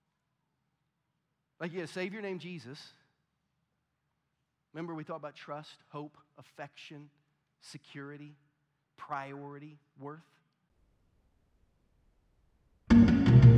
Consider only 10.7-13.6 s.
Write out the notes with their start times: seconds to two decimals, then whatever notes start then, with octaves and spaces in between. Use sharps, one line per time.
12.90 G2 A#3
13.08 C#4
13.26 C2 B2
13.42 A#2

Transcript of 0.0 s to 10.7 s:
Like a savior named Jesus. Remember, we talked about trust, hope, affection, security, priority, worth.